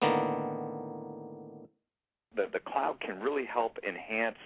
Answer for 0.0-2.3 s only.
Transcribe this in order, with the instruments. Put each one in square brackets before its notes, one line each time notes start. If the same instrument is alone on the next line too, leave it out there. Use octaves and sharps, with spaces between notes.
[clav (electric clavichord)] A2 D3 D#3 A#3 B3